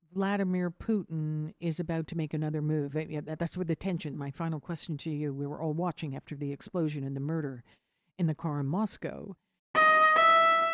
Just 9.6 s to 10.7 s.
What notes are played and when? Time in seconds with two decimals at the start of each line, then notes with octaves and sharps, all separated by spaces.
9.75 D#5
10.15 E5